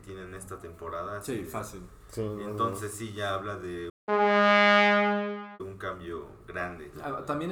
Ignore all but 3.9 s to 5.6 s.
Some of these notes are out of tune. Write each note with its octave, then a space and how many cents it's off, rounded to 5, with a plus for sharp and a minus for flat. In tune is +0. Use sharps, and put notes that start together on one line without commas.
G#3 -20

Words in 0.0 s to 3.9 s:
tienen esta temporada, Sí, fácil. Sí, no, no. entonces sí ya habla de